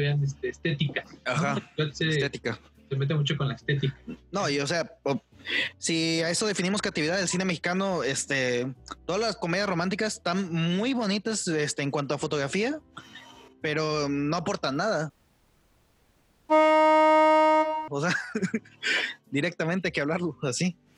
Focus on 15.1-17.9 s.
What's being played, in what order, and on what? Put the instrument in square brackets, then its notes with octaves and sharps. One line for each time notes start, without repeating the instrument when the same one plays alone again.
[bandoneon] D#4